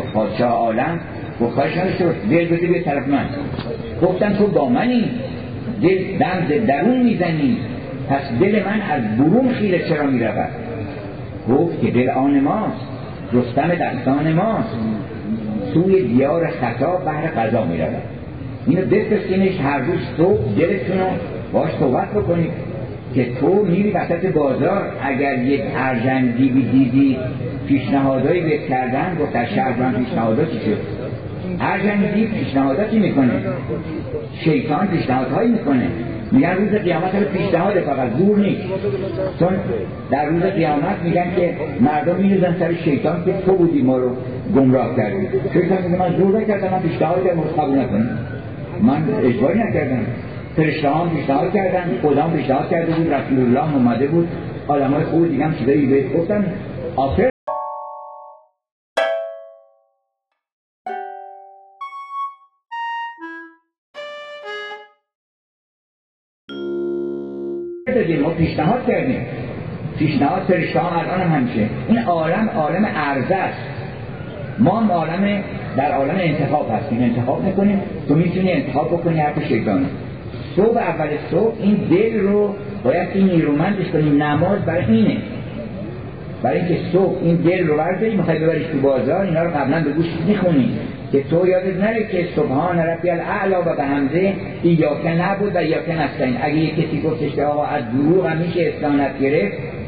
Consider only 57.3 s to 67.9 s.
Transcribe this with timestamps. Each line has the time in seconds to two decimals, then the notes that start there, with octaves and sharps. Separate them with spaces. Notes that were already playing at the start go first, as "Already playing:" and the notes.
57.47 D5 D#5 F#5 A5 A#5 C#6
58.97 C#5 E5 G5
60.86 G4 D5 F#5
61.81 C#6
62.72 A#5
63.20 E4
63.95 D5
64.45 G#4
66.49 C#2 F4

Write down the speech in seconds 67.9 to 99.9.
دادیم ما پیشنهاد کردیم. پیشنهاد فرشته هم الان هم همیشه این عالم عالم عرضه است. ما عالم در عالم انتخاب هستیم انتخاب می‌کنیم تو می‌تونی انتخاب بکنی حرف شیطان صبح اول صبح این دل رو باید این نیرومندش کنی. نماز برای اینه. برای اینکه صبح این دل رو برداری می‌خوای ببریش تو بازار اینا رو قبلا به گوش می‌خونی. که تو یادت نره که سبحان ربی الاعلا و به همزه ایاکه نبود و ایاکه نستین اگه یه کسی گفتش که آقا از دروغ هم میشه استانت گرفت